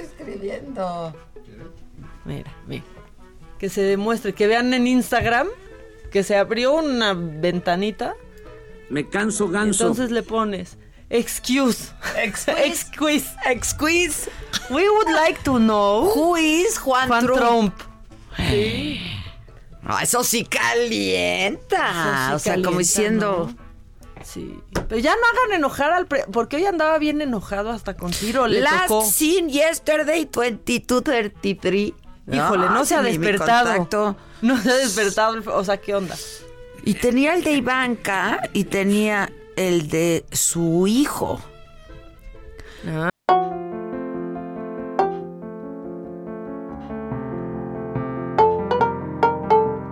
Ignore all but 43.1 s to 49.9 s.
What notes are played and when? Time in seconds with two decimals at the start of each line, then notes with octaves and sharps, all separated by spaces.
43.29 F3 F#4
43.51 F4
43.72 A3
43.93 C4
44.14 F3
44.35 F4
44.56 A3
44.78 C4
44.99 F3 G4
45.21 F3
45.42 A3
45.63 C#4
45.84 F3
46.05 F3
46.27 A3
46.47 C#4
46.69 D2
46.90 A3
47.11 C3
47.32 F3
47.53 D2
47.75 A3
47.95 C3
48.16 F3
48.37 F2 A4
48.59 G3
48.71 B4
48.80 C3 A#4
49.01 D#3
49.23 F2 A#4
49.43 G3
49.50 A4
49.66 C3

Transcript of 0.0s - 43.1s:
escribiendo. Mira, mira. Que se demuestre, que vean en Instagram que se abrió una ventanita. Me canso ganso. Entonces le pones excuse. Excuse. Excuse. Excuse. We would like to know Who is Juan, Juan Trump? Trump. Ah, eso sí calienta. Eso sí o sea, como diciendo. ¿no? Sí. Pero ya no hagan enojar al pre porque hoy andaba bien enojado hasta con Ciro, le Last tocó. seen yesterday 2233. Híjole, no, se ha sí, despertado. No se ha despertado, o sea, ¿qué onda? Y tenía el de Ivanka y tenía el de su hijo. Ah,